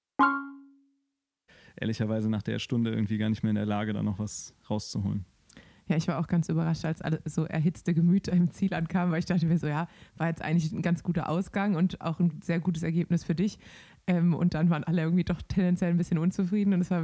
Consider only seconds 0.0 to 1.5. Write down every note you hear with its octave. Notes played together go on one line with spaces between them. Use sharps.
C#4 C6 C#6 F6